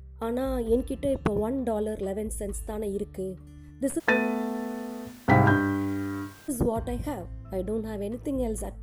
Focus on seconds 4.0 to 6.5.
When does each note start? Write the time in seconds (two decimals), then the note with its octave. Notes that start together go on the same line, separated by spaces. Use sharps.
4.08 A3 B3 B4 A6 D#7
5.28 C2 G#2 F5 G5 B6
5.47 G2 G6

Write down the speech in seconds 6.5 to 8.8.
is what I have I don't have anything else at